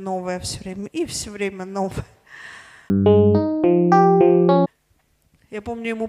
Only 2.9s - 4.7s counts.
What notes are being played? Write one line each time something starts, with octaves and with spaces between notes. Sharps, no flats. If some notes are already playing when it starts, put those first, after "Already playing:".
Already playing: G2
G#3
D#4
F3
G4
F3
C#4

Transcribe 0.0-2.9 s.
новые все время, и все время новые.